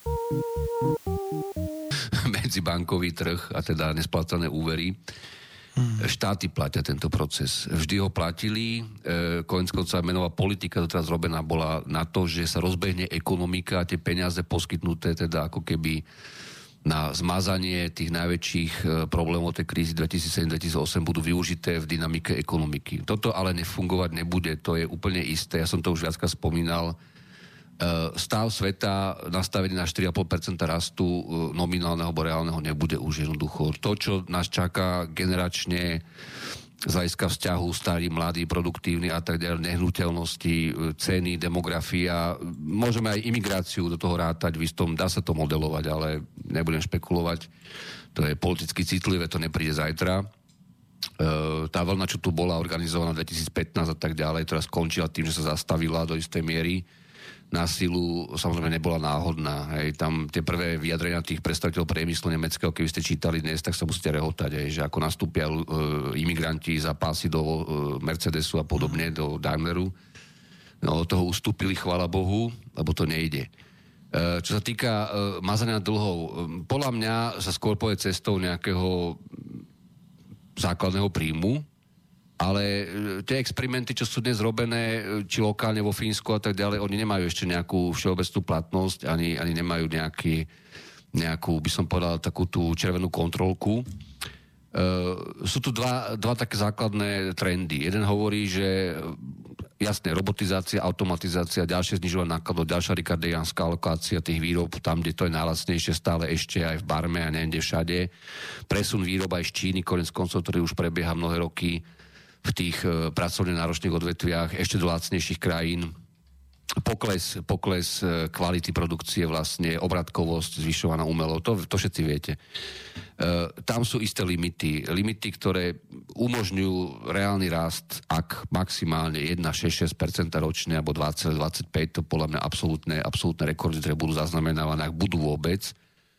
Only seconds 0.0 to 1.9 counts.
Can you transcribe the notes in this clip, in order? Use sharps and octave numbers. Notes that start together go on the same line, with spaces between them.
D2 A#4
C3 D#3
D2
C3 D#3
F2 G4
D#3
F2 D#4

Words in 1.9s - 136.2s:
medzibankový trh a teda nesplácané úvery. Hmm. Štáty platia tento proces. Vždy ho platili, e, konec konca menová politika doteraz robená bola na to, že sa rozbehne ekonomika a tie peniaze poskytnuté teda ako keby na zmazanie tých najväčších e, problémov tej krízy 2007-2008 budú využité v dynamike ekonomiky. Toto ale nefungovať nebude, to je úplne isté. Ja som to už viacka spomínal. E, Stav sveta nastavený na 4,5% rastu e, nominálneho alebo reálneho nebude už jednoducho. To, čo nás čaká generačne z hľadiska vzťahu starý, mladý, produktívny a tak ďalej, nehnuteľnosti, e, ceny, demografia. Môžeme aj imigráciu do toho rátať v istom, dá sa to modelovať, ale nebudem špekulovať. To je politicky citlivé, to nepríde zajtra. Tá vlna, čo tu bola organizovaná 2015 a tak ďalej, teraz skončila tým, že sa zastavila do istej miery na silu samozrejme nebola náhodná. Hej. Tam tie prvé vyjadrenia tých predstaviteľov priemyslu nemeckého, keby ste čítali dnes, tak sa musíte rehotať, hej, že ako nastúpia uh, imigranti za pásy do uh, Mercedesu a podobne, do Daimleru. No, od toho ustúpili, chvála Bohu, lebo to nejde. Uh, čo sa týka uh, mazania dlhov, um, podľa mňa sa skôr poje cestou nejakého základného príjmu, ale e, tie experimenty, čo sú dnes robené, e, či lokálne vo Fínsku a tak ďalej, oni nemajú ešte nejakú všeobecnú platnosť, ani, ani nemajú nejaký, nejakú, by som povedal, takú tú červenú kontrolku. Uh, sú tu dva, dva také základné trendy. Jeden hovorí, že jasné, robotizácia, automatizácia, ďalšie znižovanie nákladov, ďalšia rikardianská alokácia tých výrob tam, kde to je najlacnejšie, stále ešte aj v Barme a neviem všade. Presun výrob aj z Číny, konec koncov, ktorý už prebieha mnohé roky v tých e, pracovne náročných odvetviach ešte do lacnejších krajín. Pokles, pokles e, kvality produkcie vlastne, obratkovosť zvyšovaná umelo, to, to všetci viete. E, tam sú isté limity. Limity, ktoré umožňujú reálny rast, ak maximálne 1,66% ročne alebo 2,25, to podľa mňa absolútne, absolútne rekordy, ktoré budú zaznamenávané, ak budú vôbec.